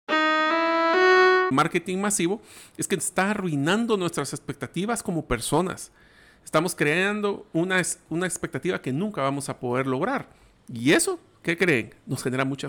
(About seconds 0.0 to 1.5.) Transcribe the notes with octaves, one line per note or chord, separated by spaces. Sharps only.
D#4
E4
F#4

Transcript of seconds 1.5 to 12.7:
marketing masivo es que está arruinando nuestras expectativas como personas. Estamos creando una, una expectativa que nunca vamos a poder lograr. Y eso ¿Qué creen? Nos genera mucha